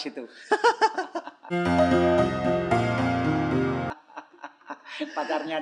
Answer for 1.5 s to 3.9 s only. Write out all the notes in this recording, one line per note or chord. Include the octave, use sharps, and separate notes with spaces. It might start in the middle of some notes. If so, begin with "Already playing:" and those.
Already playing: F3 F5
F2
D#5
F3
C2 D#5
F3
A#2 F5
F2
D#3
C3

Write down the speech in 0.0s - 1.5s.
situ